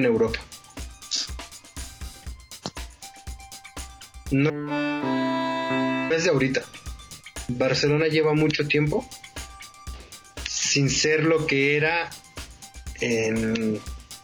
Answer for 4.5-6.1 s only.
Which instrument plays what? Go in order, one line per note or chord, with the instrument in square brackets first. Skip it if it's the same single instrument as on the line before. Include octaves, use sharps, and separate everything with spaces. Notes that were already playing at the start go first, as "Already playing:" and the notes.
Already playing: [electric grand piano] D3
[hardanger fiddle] D4
[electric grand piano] C3 [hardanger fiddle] E4
[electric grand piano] C3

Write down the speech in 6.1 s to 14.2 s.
es de ahorita. Barcelona lleva mucho tiempo sin ser lo que era en,